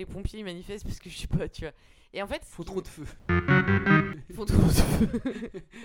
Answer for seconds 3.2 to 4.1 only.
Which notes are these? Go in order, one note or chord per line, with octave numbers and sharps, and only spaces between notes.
F2
C#3 F#3
G2
D#3 G3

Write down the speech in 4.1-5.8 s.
Ils font trop de feu.